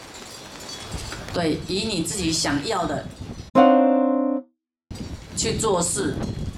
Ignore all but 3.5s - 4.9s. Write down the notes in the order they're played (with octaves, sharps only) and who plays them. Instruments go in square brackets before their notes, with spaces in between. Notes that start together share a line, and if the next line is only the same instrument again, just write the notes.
[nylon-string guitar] C4 D4 D#4 C#5 F5 F#5